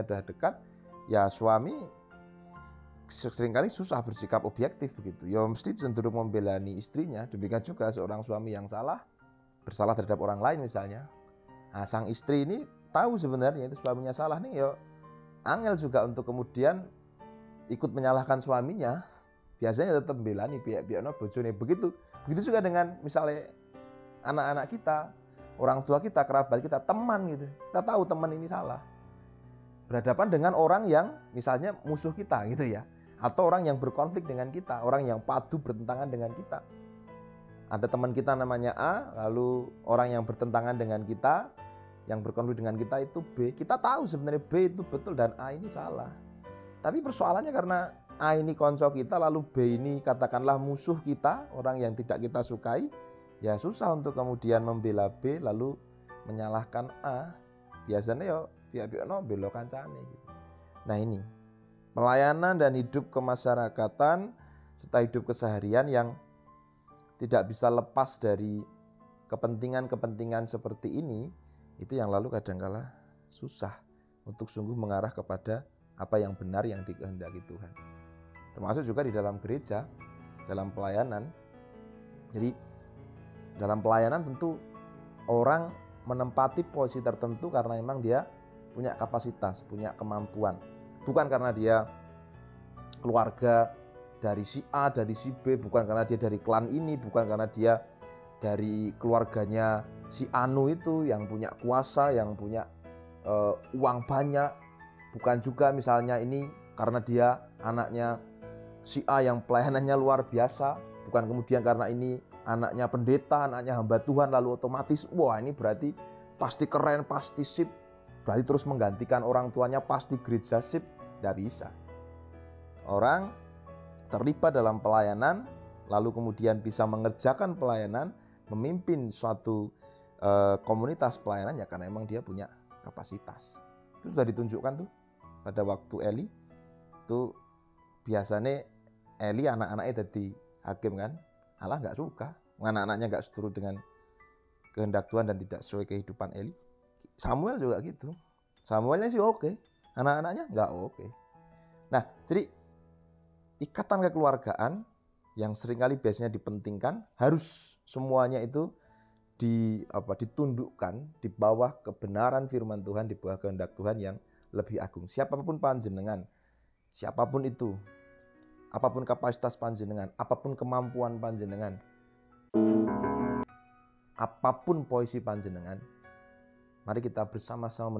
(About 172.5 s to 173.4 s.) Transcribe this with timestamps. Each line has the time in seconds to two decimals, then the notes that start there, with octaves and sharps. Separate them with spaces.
172.54 A2 G#3
172.71 B2
172.87 C#2
173.03 C#2
173.19 B2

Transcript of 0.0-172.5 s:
udah dekat, ya suami sering kali susah bersikap objektif begitu. Ya mesti cenderung membelani istrinya. Demikian juga seorang suami yang salah bersalah terhadap orang lain misalnya. Nah, sang istri ini tahu sebenarnya itu suaminya salah nih ya angel juga untuk kemudian ikut menyalahkan suaminya. Biasanya tetap membelani pihak-pihak no bojone begitu. Begitu juga dengan misalnya anak-anak kita, orang tua kita, kerabat kita, teman gitu. Kita tahu teman ini salah. Berhadapan dengan orang yang misalnya musuh kita gitu ya atau orang yang berkonflik dengan kita, orang yang padu bertentangan dengan kita. Ada teman kita namanya A, lalu orang yang bertentangan dengan kita, yang berkonflik dengan kita itu B. Kita tahu sebenarnya B itu betul dan A ini salah. Tapi persoalannya karena A ini konco kita, lalu B ini katakanlah musuh kita, orang yang tidak kita sukai, ya susah untuk kemudian membela B lalu menyalahkan A. Biasanya ya pihak-pihak no belokan sana gitu. Nah ini Pelayanan dan hidup kemasyarakatan serta hidup keseharian yang tidak bisa lepas dari kepentingan-kepentingan seperti ini itu yang lalu kadangkala susah untuk sungguh mengarah kepada apa yang benar yang dikehendaki Tuhan. Termasuk juga di dalam gereja, dalam pelayanan. Jadi dalam pelayanan tentu orang menempati posisi tertentu karena memang dia punya kapasitas, punya kemampuan bukan karena dia keluarga dari si A, dari si B, bukan karena dia dari klan ini, bukan karena dia dari keluarganya si Anu itu yang punya kuasa, yang punya uh, uang banyak, bukan juga misalnya ini karena dia anaknya si A yang pelayanannya luar biasa, bukan kemudian karena ini anaknya pendeta, anaknya hamba Tuhan lalu otomatis wah ini berarti pasti keren, pasti sip, berarti terus menggantikan orang tuanya pasti gereja sip. Tidak bisa. Orang terlibat dalam pelayanan, lalu kemudian bisa mengerjakan pelayanan, memimpin suatu e, komunitas pelayanan ya karena emang dia punya kapasitas. Itu sudah ditunjukkan tuh pada waktu Eli. Itu biasanya Eli anak-anaknya jadi hakim kan. Allah nggak suka. Anak-anaknya nggak seturut dengan kehendak Tuhan dan tidak sesuai kehidupan Eli. Samuel juga gitu. Samuelnya sih oke, anak-anaknya nggak oke. Nah, jadi ikatan kekeluargaan yang sering kali biasanya dipentingkan harus semuanya itu di apa ditundukkan di bawah kebenaran firman Tuhan di bawah kehendak Tuhan yang lebih agung. Siapa pun panjenengan, siapa pun itu, apa pun kapasitas panjenengan, apa pun kemampuan panjenengan,